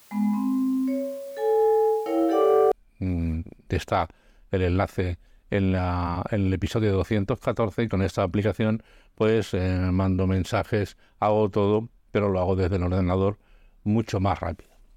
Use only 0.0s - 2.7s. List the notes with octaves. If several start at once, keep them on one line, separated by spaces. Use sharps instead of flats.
G#3 B3
C4
C#5
A4 G#5
E4 A#4 C#5 F5 G5
G4 A4 D5 F#5 D6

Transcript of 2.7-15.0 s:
Mm, está el enlace en, la, en el episodio 214 y con esta aplicación pues eh, mando mensajes, hago todo, pero lo hago desde el ordenador mucho más rápido.